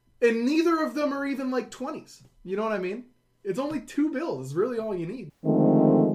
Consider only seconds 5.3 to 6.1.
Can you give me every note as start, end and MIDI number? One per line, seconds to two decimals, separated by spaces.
5.45 6.12 50
5.45 6.12 51
5.45 6.12 53
5.45 6.12 56
5.45 6.12 57
5.45 6.12 60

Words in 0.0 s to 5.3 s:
and neither of them are even like twenties. You know what I mean? It's only two bills. Is really all you need.